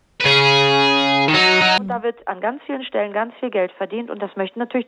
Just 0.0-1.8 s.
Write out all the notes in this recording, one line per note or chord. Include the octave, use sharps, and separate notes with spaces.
B4
C#3 G#4
D#3
F#3 D#4
F#3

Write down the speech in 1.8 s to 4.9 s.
Und da wird an ganz vielen Stellen ganz viel Geld verdient und das möchten natürlich